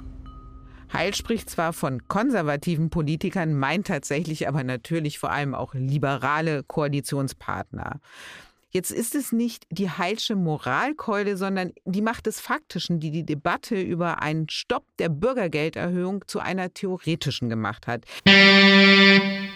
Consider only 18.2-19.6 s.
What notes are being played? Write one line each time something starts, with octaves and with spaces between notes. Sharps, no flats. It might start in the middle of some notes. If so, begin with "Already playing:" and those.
G3